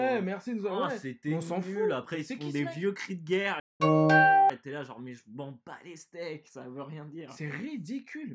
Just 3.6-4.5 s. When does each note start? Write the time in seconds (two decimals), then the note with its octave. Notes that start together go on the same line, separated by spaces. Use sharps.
3.81 D#3 C#5
4.09 G4